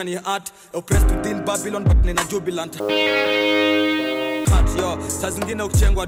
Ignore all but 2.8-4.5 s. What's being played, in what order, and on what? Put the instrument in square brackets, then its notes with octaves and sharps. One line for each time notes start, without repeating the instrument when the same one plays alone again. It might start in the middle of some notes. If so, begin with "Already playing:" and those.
Already playing: [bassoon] G#2
[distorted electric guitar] D#4
C#4
D#4
[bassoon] C3